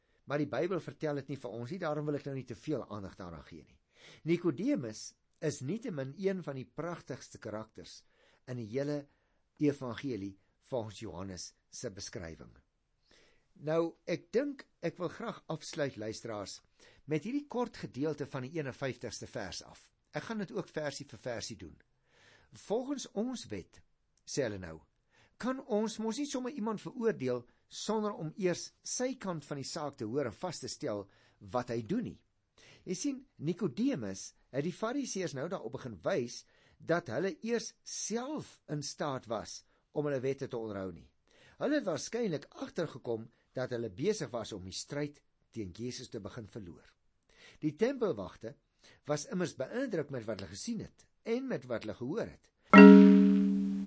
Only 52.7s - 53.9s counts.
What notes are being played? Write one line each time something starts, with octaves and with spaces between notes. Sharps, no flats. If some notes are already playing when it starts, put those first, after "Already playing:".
G3 C#4 G#4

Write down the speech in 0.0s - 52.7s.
Maar die Bybel vertel dit nie vir ons nie, daarom wil ek nou nie te veel aandag daaraan gee nie. Nikodemus is nietemin een van die pragtigste karakters in die hele evangelie volgens Johannes se beskrywing. Nou, ek dink ek wil graag afsluit luisteraars met hierdie kort gedeelte van die 51ste vers af. Ek gaan dit ook versie vir versie doen. Volgens ons wet, sê hulle nou, kan ons mos nie sommer iemand veroordeel sonder om eers sy kant van die saak te hoor en vas te stel wat hy doen nie. Jy sien, Nikodemus het die Fariseërs nou daarop begin wys dat hulle eers self in staat was om hulle wette te onderhou nie. Hulle het waarskynlik agtergekom dat hulle besig was om die stryd teen Jesus te begin verloor. Die tempelwagte was immers beïndruk met wat hulle gesien het en met wat hulle gehoor het.